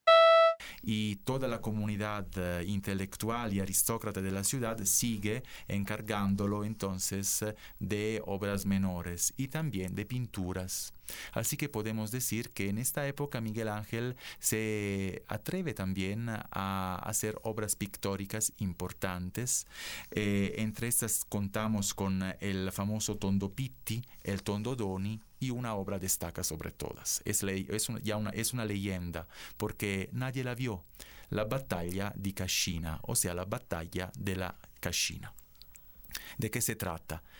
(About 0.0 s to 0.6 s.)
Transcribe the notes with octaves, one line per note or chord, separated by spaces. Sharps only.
E5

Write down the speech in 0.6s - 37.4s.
Y toda la comunidad eh, intelectual y aristócrata de la ciudad sigue encargándolo entonces de obras menores y también de pinturas. Así que podemos decir que en esta época Miguel Ángel se atreve también a hacer obras pictóricas importantes. Eh, entre estas contamos con el famoso Tondo Pitti, el Tondo Doni, y una obra destaca sobre todas. Es, ya una, es una leyenda porque nadie la vio. La batalla di Cascina, o sea, la batalla de la Cascina. ¿De qué se trata?